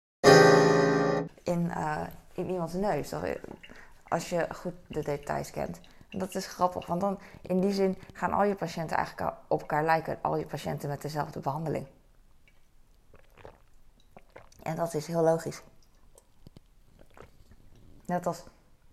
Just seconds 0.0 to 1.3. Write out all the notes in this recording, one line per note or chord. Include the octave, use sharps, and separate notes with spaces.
A1 C#3 F3 D4 D#4 G4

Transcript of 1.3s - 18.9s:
in, in iemands neus. Als je goed de details kent. Dat is grappig, want dan in die zin gaan al je patiënten eigenlijk op elkaar lijken. Al je patiënten met dezelfde behandeling. En dat is heel logisch. Net als